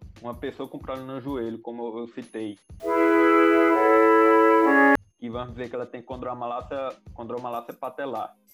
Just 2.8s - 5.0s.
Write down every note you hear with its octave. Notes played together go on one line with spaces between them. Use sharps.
E4 G#4 B4 E5
E4 A4 C#5 F#5
C#4 G#4 D5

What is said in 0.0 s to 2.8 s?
uma pessoa com problema no joelho, como eu citei,